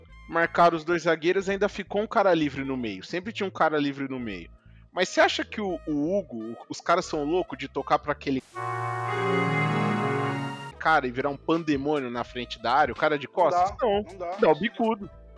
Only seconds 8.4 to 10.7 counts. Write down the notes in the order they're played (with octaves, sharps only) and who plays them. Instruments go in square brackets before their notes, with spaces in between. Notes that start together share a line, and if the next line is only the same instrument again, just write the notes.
[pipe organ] A#2 F#4
[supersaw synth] F3 C#4 [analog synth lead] G4 [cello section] G#4
[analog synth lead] D#3 [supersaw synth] G#3 A#3 E6
[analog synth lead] C#3 [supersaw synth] A#5 F6